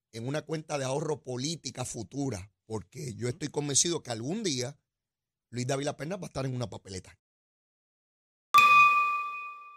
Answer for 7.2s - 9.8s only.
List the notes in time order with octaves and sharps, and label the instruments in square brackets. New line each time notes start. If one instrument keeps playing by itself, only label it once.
[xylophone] D6 D#7